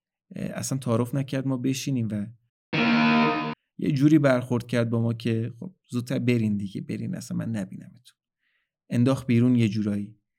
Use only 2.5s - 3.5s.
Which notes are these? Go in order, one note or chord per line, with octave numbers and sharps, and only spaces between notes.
D#3 A#3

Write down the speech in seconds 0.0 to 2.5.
اصلا تعارف نکرد ما بشینیم و